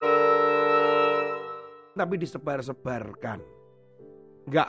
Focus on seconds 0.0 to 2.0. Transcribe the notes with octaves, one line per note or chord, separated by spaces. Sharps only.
G2 D3 A#4 E6